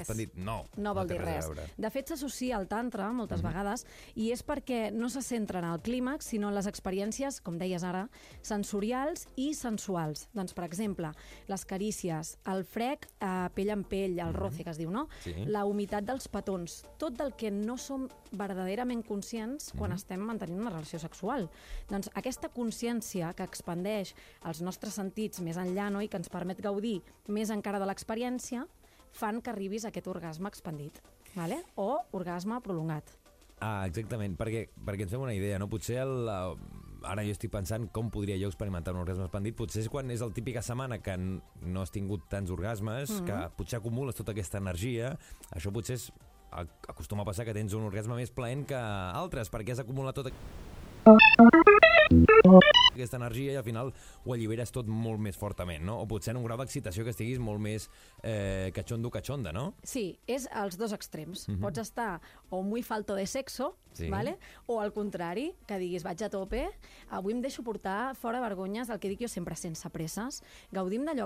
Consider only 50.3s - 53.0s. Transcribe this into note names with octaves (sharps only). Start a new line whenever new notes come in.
A3
A5
A#3
E4
G#4
E5
D#5
E2
A4
F#3
D5
B5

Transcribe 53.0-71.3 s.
aquesta energia i al final ho alliberes tot molt més fortament, no? O potser en un grau d'excitació que estiguis molt més eh, cachondo-cachonda, no? Sí, és als dos extrems. Pots estar o muy falto de sexo, Sí. vale? o al contrari, que diguis vaig a tope, avui em deixo portar fora vergonyes, el que dic jo sempre sense presses, gaudim d'allò